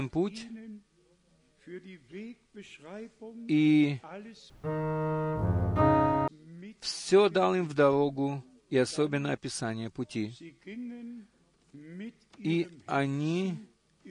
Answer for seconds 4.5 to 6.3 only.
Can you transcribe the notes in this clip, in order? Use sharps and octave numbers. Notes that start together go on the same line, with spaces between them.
D#3
G#1 F2
C#3 D#4